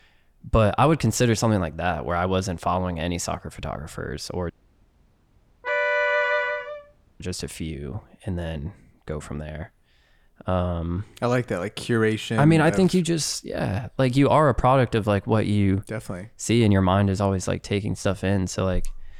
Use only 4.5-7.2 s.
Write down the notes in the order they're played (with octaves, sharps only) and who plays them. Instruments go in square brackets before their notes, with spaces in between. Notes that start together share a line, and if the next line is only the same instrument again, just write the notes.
[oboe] B4 [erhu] D5